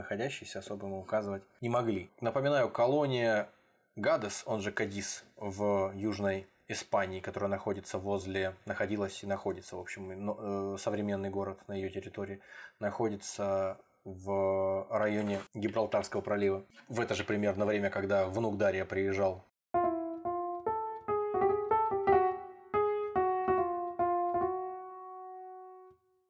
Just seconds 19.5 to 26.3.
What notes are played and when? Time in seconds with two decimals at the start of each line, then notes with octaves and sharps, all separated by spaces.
19.74 F4
19.84 E4
20.25 F4
20.66 A4
21.08 G#4
21.34 F#4
21.41 G4
21.49 G#4
21.71 A4
21.91 G4
22.07 G4
22.12 F#4
22.74 G#4
23.16 F#4
23.48 F#4
23.58 F4
23.99 F4
24.34 F4
24.41 F#4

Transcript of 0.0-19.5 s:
находящиеся, особо ему указывать не могли. Напоминаю, колония Гадес, он же Кадис, в Южной Испании, которая находится возле, находилась и находится, в общем, э, современный город на ее территории, находится в районе Гибралтарского пролива. В это же примерно время, когда внук Дарья приезжал